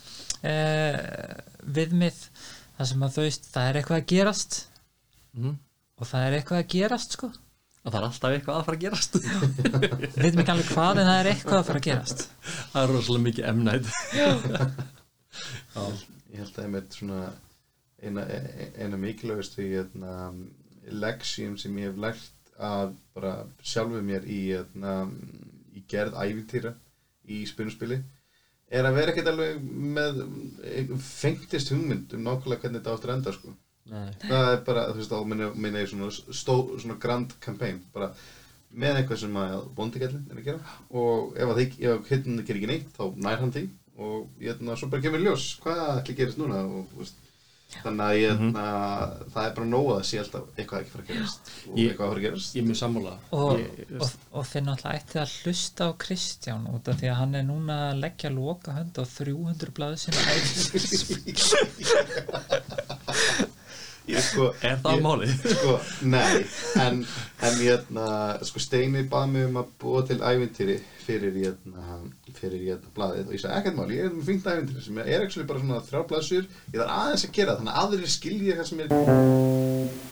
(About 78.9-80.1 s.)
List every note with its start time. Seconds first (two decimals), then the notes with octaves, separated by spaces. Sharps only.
78.91 D3
79.07 C3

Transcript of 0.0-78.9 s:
uh, viðmið það sem að þú veist, það er eitthvað að gerast Mhm. og það er eitthvað að gerast sko og það er alltaf eitthvað að fara að gerast. Við veitum ekki alveg hvað en það er eitthvað að fara að gerast. Það er rosalega mikið emnætt ég held að einmitt svona eina, eina mikilvægustu hérna, leksjum sem ég hef lært að bara sjálfu mér í, hérna, í gerð æfintýra í spunuspili er að vera ekkert alveg með fengtist hugmynd um nákvæmlega hvernig þetta áttur enda sko Nei. það er bara, þú veist, þá minna, ég svona, stó, svona grand campaign bara með eitthvað sem að bóndikallin er að gera. Og ef að þig, ef hittin gerir ekki neitt þá nær hann því. Og ég hérna, svo bara kemur ljós hvað ætli gerist núna og, þú veist, þannig að ég, hérna, það er bara nóg að sé alltaf eitthvað ekki fara að gerast og Ég- eitthvað að fara að gerast. ég er mjög sammála. Og, og, og þeir náttúrulega ætti að hlusta á Kristján út af því að hann er núna að leggja loka hönd á 300 blaðu sinna sko, er það ég- málið? sko, nei en, en hérna, sko Steini bað mig um að búa til ævintýri fyrir hérna, fyrir hérna blaðið. Og ég sagði ekkert mál, ég er með fínt ævintýri sem er actually bara svona þrjá blaðsjur ég þarf aðeins að gera það, þannig að aðrir skilji hvað sem er